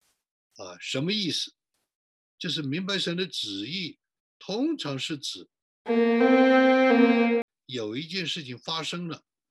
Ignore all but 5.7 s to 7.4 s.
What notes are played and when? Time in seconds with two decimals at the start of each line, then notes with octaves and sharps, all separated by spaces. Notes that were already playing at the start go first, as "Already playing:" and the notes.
5.87 A#3
6.20 C4
6.90 A#3